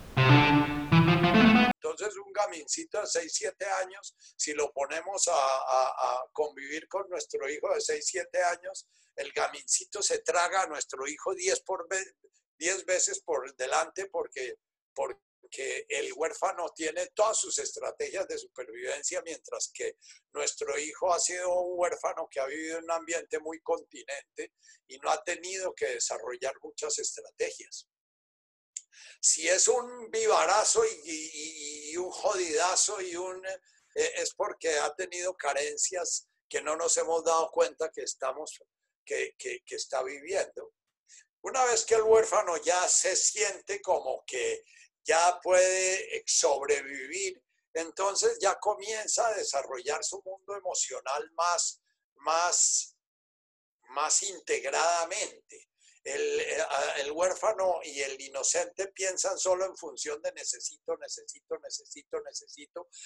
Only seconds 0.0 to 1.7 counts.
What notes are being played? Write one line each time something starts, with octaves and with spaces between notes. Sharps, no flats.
C3
D3
E3
F3
F3
A3
B3
A3
B3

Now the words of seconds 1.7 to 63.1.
Entonces, un gamincito de 6, 7 años, si lo ponemos a, convivir con nuestro hijo de 6, 7 años, el gamincito se traga a nuestro hijo 10, por, 10 veces por delante porque, porque el huérfano tiene todas sus estrategias de supervivencia, mientras que nuestro hijo ha sido un huérfano que ha vivido en un ambiente muy continente y no ha tenido que desarrollar muchas estrategias. Si es un vivarazo y, un jodidazo y un eh, es porque ha tenido carencias que no nos hemos dado cuenta que estamos que, que, está viviendo. Una vez que el huérfano ya se siente como que ya puede sobrevivir, entonces ya comienza a desarrollar su mundo emocional más, más, más integradamente. El, huérfano y el inocente piensan solo en función de necesito, necesito, necesito, necesito,